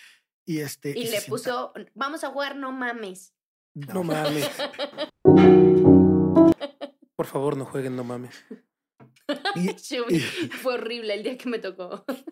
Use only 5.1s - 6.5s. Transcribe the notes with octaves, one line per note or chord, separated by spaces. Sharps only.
F#2 D#3 F#3 F#4
F4
F#4
F#2 D#3 F#3
E4